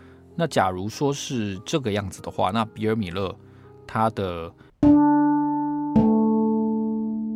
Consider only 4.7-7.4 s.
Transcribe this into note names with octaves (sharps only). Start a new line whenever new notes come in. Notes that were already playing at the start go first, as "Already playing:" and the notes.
D4
A3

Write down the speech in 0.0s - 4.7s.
那假如说是这个样子的话，那比尔米勒他的